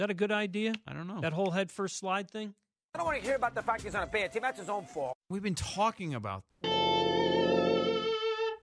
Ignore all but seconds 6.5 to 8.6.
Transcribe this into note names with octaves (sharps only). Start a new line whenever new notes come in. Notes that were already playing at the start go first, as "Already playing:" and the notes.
F#1 F3 A4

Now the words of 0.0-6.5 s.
that a good idea? I don't know. That whole head first slide thing? I don't want to hear about the fact he's on a bad team. That's his own fault. We've been talking about